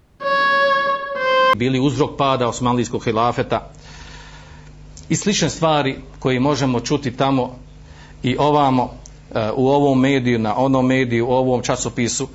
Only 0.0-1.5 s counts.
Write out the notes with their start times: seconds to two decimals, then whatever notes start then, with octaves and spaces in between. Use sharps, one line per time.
0.23 C#5
1.18 C5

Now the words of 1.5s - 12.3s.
bili uzrok pada osmanlijskog hilafeta. I slične stvari koje možemo čuti tamo i ovamo e, u ovom mediju, na onom mediju, u ovom časopisu,